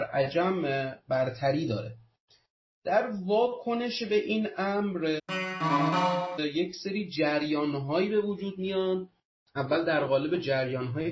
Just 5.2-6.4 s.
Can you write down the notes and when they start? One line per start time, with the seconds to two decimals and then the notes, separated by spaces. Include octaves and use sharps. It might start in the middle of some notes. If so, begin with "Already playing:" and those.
5.29 F#3
5.60 D#3
5.69 C#3
5.78 D#3
5.92 F3